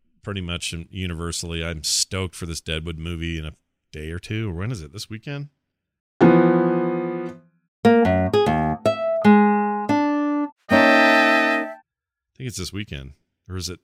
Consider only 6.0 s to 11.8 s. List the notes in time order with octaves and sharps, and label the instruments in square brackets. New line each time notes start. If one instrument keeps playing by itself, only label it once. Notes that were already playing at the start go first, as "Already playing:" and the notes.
[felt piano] E3 F3 B3
[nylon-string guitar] A#3
F#2
G#4
D#2
E5
G#3
D4
[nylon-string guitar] A#3 C#4 D#4 [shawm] D#5 [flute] E5 [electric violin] G5 A5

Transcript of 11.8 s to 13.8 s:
I think it's this weekend. Or is it?